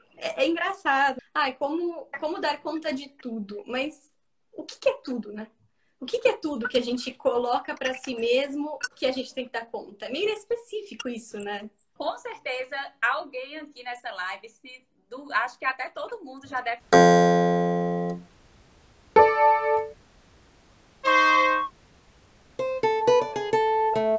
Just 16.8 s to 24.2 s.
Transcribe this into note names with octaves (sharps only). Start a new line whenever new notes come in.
F2
A4 D5
D#4 C5 C#6
C5
A4
B4
D5
G#4
A4
A3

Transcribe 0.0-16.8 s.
é, é, engraçado. Ai, como, como dar conta de tudo. Mas o que, que é tudo, né? O que, que, é tudo que a gente coloca para si mesmo que a gente tem que dar conta? É meio específico isso, né? com certeza alguém aqui nessa live, se, do, acho que até todo mundo já deve